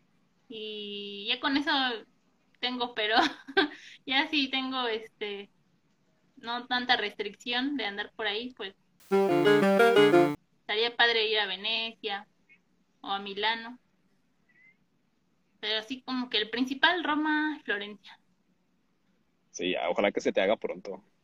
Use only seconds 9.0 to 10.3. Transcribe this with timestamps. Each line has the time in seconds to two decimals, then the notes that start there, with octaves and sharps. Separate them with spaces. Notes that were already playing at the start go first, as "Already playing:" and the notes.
9.12 G3
9.28 D3 F3 F4
9.45 D3 G#3 G#4
9.62 G3
9.78 G3 A#3 A#4
9.95 D3 G#3 G#4
10.12 D3 F3 F4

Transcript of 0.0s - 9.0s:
y ya con eso tengo, pero ya sí tengo este no tanta restricción de andar por ahí, pues